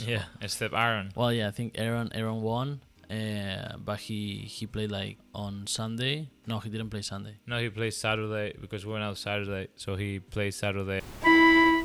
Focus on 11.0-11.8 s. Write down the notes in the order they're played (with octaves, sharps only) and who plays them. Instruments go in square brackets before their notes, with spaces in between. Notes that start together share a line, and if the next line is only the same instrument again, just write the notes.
[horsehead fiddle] E4 [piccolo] B5